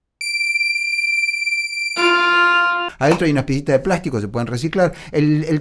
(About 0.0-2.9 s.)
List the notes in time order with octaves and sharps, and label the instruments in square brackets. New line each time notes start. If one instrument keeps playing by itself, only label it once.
[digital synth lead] D7
[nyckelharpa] F4